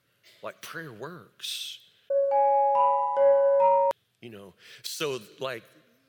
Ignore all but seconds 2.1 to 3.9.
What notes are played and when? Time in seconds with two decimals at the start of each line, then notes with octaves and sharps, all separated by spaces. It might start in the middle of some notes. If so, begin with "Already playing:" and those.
Already playing: C#5
2.31 G#5
2.75 B5
3.17 C#5
3.60 A#5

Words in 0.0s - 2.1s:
like prayer works,